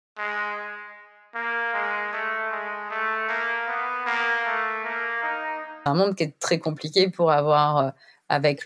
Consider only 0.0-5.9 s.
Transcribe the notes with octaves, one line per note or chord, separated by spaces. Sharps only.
G#3
A#3
G#3
A3
G#3
A3
A#3
B3
A#3
A3
A#3
D#4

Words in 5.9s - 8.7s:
un monde qui est très compliqué pour avoir, avec